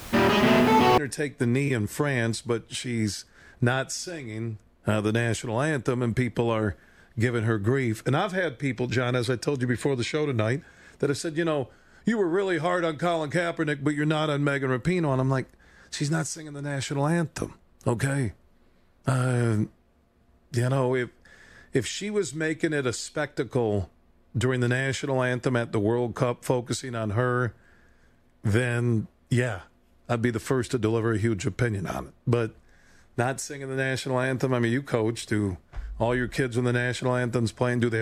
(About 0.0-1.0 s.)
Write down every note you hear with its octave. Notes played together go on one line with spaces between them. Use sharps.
A#2 G3
G#4 D#5
B2 A3
A4
B3 F#4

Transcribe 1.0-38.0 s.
her take the knee in France, but she's not singing uh, the national anthem, and people are giving her grief. And I've had people, John, as I told you before the show tonight, that have said, you know you were really hard on Colin Kaepernick, but you're not on Megan Rapinoe. And I'm like, she's not singing the national anthem. Okay. Uh, you know, if if she was making it a spectacle during the national anthem at the World Cup, focusing on her, then yeah, I'd be the first to deliver a huge opinion on it. But not singing the national anthem, I mean, you coach, do all your kids when the national anthem's playing, do they